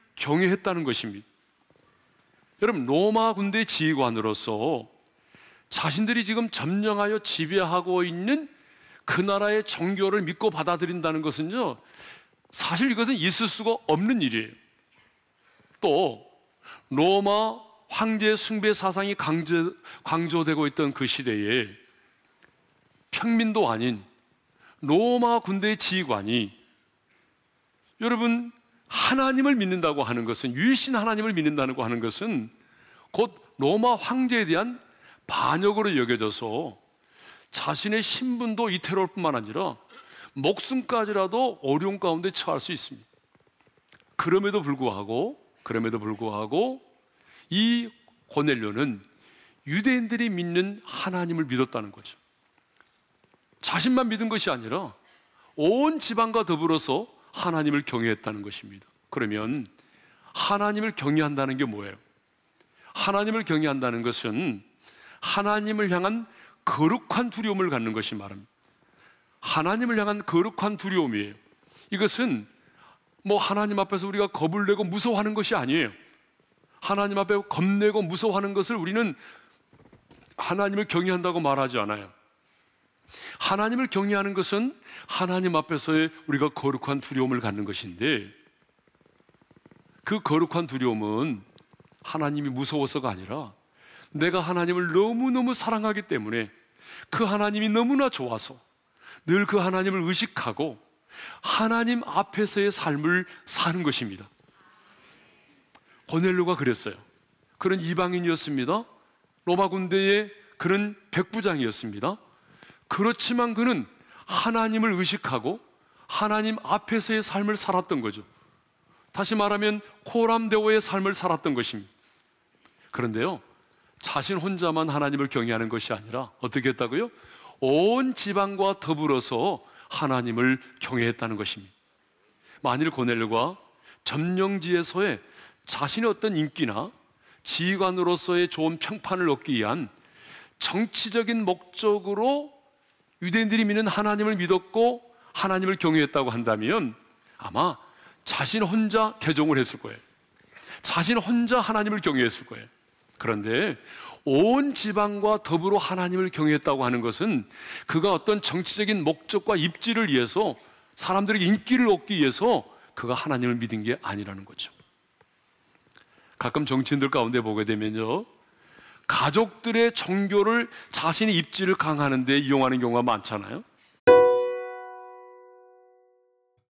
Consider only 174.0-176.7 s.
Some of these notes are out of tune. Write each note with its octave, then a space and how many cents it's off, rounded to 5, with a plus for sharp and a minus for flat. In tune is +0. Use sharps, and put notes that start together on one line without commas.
F#4 +0 B4 +0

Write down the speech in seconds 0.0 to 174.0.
경외했다는 것입니다. 여러분, 로마 군대 지휘관으로서 자신들이 지금 점령하여 지배하고 있는 그 나라의 종교를 믿고 받아들인다는 것은요, 사실 이것은 있을 수가 없는 일이에요. 또, 로마 황제 숭배 사상이 강조, 강조되고 있던 그 시대에 평민도 아닌 로마 군대의 지휘관이 여러분 하나님을 믿는다고 하는 것은 유일신 하나님을 믿는다고 하는 것은 곧 로마 황제에 대한 반역으로 여겨져서 자신의 신분도 이태로울 뿐만 아니라 목숨까지라도 어려운 가운데 처할 수 있습니다. 그럼에도 불구하고 그럼에도 불구하고 이 고넬료는 유대인들이 믿는 하나님을 믿었다는 거죠. 자신만 믿은 것이 아니라 온 지방과 더불어서 하나님을 경외했다는 것입니다. 그러면 하나님을 경외한다는 게 뭐예요? 하나님을 경외한다는 것은 하나님을 향한 거룩한 두려움을 갖는 것이 말합니다. 하나님을 향한 거룩한 두려움이에요. 이것은 뭐 하나님 앞에서 우리가 겁을 내고 무서워하는 것이 아니에요. 하나님 앞에 겁내고 무서워하는 것을 우리는 하나님을 경외한다고 말하지 않아요. 하나님을 경외하는 것은 하나님 앞에서의 우리가 거룩한 두려움을 갖는 것인데 그 거룩한 두려움은 하나님이 무서워서가 아니라 내가 하나님을 너무너무 사랑하기 때문에 그 하나님이 너무나 좋아서 늘 그 하나님을 의식하고 하나님 앞에서의 삶을 사는 것입니다. 고넬료가 그랬어요. 그런 이방인이었습니다. 로마 군대의 그런 백부장이었습니다. 그렇지만 그는 하나님을 의식하고 하나님 앞에서의 삶을 살았던 거죠. 다시 말하면 코람데오의 삶을 살았던 것입니다. 그런데요, 자신 혼자만 하나님을 경외하는 것이 아니라 어떻게 했다고요? 온 지방과 더불어서 하나님을 경외했다는 것입니다. 만일 고넬과 점령지에서의 자신의 어떤 인기나 지휘관으로서의 좋은 평판을 얻기 위한 정치적인 목적으로 유대인들이 믿는 하나님을 믿었고 하나님을 경외했다고 한다면 아마 자신 혼자 개종을 했을 거예요. 자신 혼자 하나님을 경외했을 거예요. 그런데 온 지방과 더불어 하나님을 경외했다고 하는 것은 그가 어떤 정치적인 목적과 입지를 위해서 사람들에게 인기를 얻기 위해서 그가 하나님을 믿은 게 아니라는 거죠. 가끔 정치인들 가운데 보게 되면요. 가족들의 종교를 자신의 입지를 강하는 데 이용하는 경우가 많잖아요.